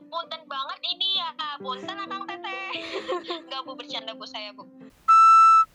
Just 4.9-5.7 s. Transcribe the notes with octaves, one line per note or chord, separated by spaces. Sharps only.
E6